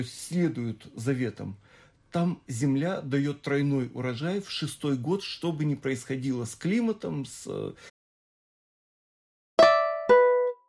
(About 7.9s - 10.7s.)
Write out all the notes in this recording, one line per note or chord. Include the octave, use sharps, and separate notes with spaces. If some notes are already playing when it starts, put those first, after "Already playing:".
D5 E5
B4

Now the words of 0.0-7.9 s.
есть следуют заветам, там земля дает тройной урожай в шестой год, что бы ни происходило с климатом, с э,